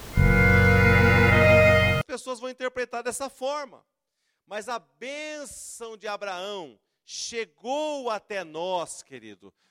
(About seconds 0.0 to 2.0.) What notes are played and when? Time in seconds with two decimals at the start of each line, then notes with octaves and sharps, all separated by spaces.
0.17 F#1 A#2 B4 F5
1.32 D#5